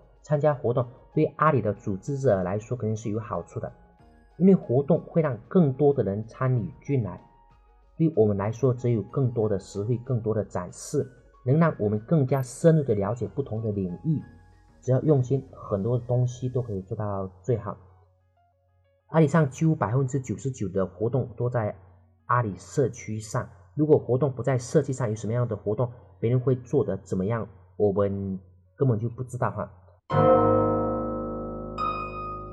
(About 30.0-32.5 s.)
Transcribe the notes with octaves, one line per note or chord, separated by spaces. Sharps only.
G#1 G#2 D#3 A#3 C6
D#6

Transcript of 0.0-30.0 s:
参加活动对阿里的组织者来说肯定是有好处的。因为活动会让更多的人参与进来，对我们来说，只有更多的实惠、更多的展示，能让我们更加深入的了解不同的领域。只要用心，很多东西都可以做到最好。阿里上几乎百分之九十九的活动都在阿里社区上。如果活动不在设计上，有什么样的活动，别人会做的怎么样，我们根本就不知道哈。